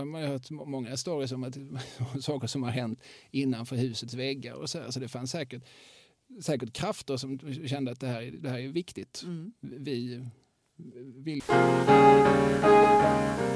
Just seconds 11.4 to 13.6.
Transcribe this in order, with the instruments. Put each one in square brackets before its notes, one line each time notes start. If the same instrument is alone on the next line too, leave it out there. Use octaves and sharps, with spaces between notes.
[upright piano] C3 F3 A#3 F4 G#4
[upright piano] D#2 C#3 G3 C#4 [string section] G#4
[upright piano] D#2 C#3 G3 C#4
[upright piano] D#2 C#3 G#3 D#4 [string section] G#4
[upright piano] D#2 C#3 G#3 D#4
C3 G3 A#3